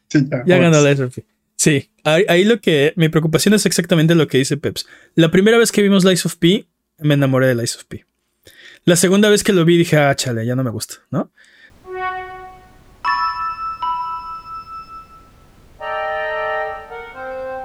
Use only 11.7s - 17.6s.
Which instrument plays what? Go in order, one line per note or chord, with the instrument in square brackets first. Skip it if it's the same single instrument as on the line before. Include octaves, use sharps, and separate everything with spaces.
[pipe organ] F#4
[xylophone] B5 C#6 A6 [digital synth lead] E6
[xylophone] B5
[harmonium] A4 D5 D#5 G5 A#5
A#4 F#5
C4 C5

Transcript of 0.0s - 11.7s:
Sí, ya, ganó la SRP. Sí, ahí, lo que mi preocupación es exactamente lo que dice Peps. La primera vez que vimos Lies of P, me enamoré de Lies of P. La segunda vez que lo vi dije, ah, chale, ya no me gusta, ¿no?